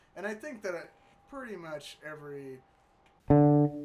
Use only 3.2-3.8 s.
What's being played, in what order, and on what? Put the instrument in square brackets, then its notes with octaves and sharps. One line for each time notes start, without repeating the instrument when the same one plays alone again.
[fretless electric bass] D3